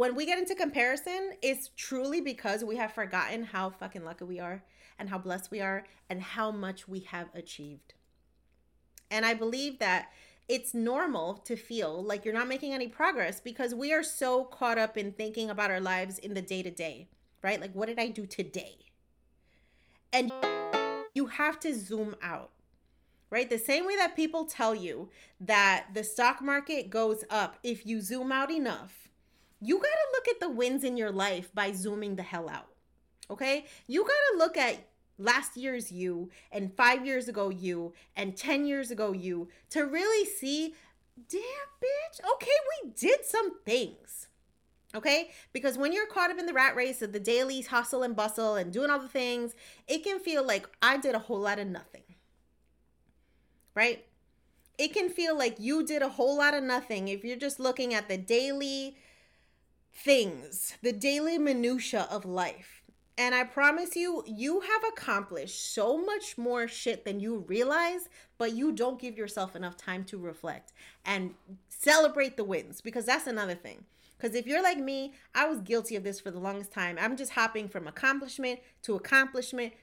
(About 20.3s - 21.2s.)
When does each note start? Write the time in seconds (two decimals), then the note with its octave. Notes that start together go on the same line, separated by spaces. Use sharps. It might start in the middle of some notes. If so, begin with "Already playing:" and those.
Already playing: C4
20.43 E3 G#4
20.73 C#4 A4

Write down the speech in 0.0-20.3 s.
when we get into comparison, it's truly because we have forgotten how fucking lucky we are and how blessed we are and how much we have achieved. And I believe that it's normal to feel like you're not making any progress because we are so caught up in thinking about our lives in the day to day, right? Like, what did I do today? And